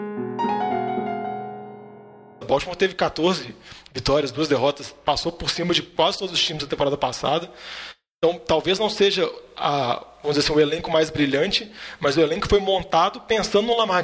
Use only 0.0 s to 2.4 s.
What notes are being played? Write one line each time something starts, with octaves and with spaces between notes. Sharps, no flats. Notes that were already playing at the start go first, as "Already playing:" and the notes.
Already playing: G#3
B2
G#3 A#5
G#5
F#5
B2 F5
F#5
G#3
F5
B2 F#5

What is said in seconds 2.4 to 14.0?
Baltimore teve 14 vitórias, duas derrotas, passou por cima de quase todos os times da temporada passada. Então, talvez não seja a, vamos dizer assim, o elenco mais brilhante, mas o elenco foi montado pensando no Lamar